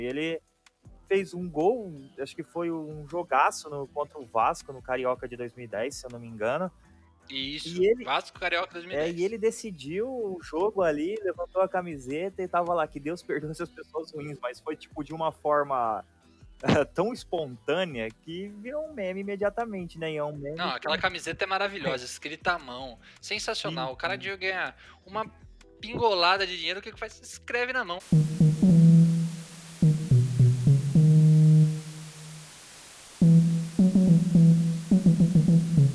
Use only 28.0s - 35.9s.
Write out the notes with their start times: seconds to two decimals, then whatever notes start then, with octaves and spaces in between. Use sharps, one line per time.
28.12 D#3
28.40 D#3
28.63 F#3
28.69 E3
29.82 D#3
30.11 B2
30.39 B2
30.67 C#3
30.95 D#3
33.22 E3
33.79 F#3
33.95 F#3
34.07 E3
34.35 E3
34.91 F#3
35.06 E3
35.20 E3
35.35 D#3
35.48 E3
35.77 C#3